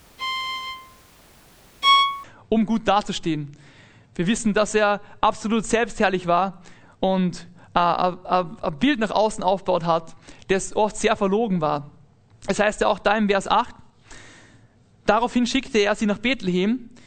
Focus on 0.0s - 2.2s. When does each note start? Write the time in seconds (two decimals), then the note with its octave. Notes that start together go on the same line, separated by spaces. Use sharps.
0.20 C6
1.83 C#6